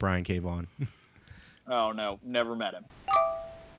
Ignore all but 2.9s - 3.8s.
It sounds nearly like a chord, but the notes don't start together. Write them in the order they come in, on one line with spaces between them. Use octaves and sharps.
G5 D#6 D6 E5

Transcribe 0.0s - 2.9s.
Brian K. Vaughan. Oh no, never met him.